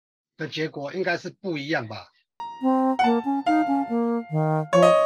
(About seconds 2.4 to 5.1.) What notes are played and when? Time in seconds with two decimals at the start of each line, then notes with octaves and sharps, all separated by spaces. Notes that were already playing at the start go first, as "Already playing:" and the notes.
Already playing: A#5
2.62 C4
2.99 F#5
3.04 A#3 A5
3.25 C#4
3.46 D#4 F5
3.67 C#4
3.89 A#3
4.31 D#3
4.73 F3 C#5
4.82 D#5